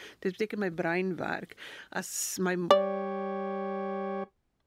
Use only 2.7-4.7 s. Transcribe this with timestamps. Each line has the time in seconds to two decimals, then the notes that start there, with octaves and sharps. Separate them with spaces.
2.71 G3 G4 C#5 D5